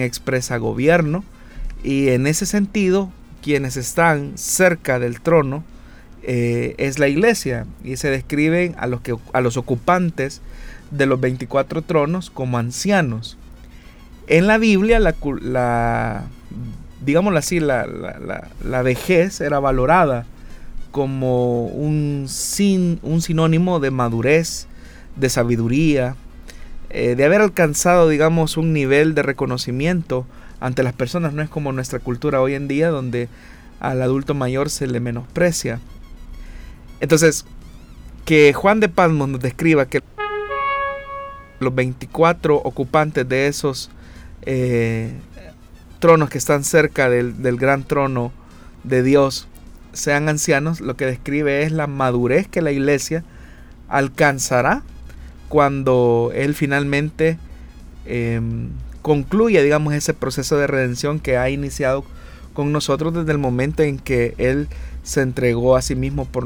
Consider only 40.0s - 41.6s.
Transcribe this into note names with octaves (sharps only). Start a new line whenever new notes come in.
G#4
C#5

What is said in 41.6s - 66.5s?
los 24 ocupantes de esos eh, tronos que están cerca del, del gran trono de Dios sean ancianos, lo que describe es la madurez que la iglesia alcanzará cuando Él finalmente eh, concluya, digamos, ese proceso de redención que ha iniciado con nosotros desde el momento en que Él se entregó a sí mismo por